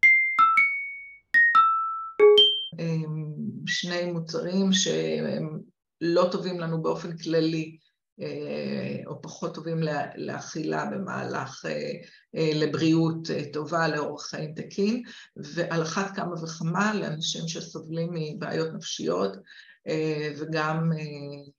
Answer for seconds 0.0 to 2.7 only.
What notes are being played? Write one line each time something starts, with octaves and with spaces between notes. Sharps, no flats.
C7
E6
C#7
A#6
E6
G#4
G7